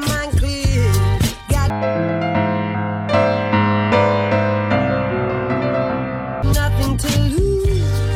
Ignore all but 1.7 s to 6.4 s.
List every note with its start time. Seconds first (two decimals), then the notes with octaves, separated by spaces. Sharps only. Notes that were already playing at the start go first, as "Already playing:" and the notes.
Already playing: G#2 E5 G#5
1.82 C5 E5
1.95 E3
2.09 E5
2.21 F5
2.35 G#2 C5 E5
2.74 G#2
3.09 D5
3.13 G#2 C5 E5
3.53 G#2
3.92 G#2 B4 D5
4.31 G#2 C5 E5
4.70 C2 D5 F5
4.90 C5
5.10 B2
5.29 C5
5.50 C2 E5
5.62 D5
5.74 C5 E5
5.89 C2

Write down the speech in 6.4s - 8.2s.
nothing to lose.